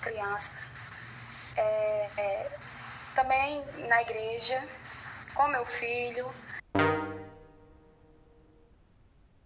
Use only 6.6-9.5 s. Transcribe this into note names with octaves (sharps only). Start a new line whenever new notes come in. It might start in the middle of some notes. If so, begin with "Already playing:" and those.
G2 D#3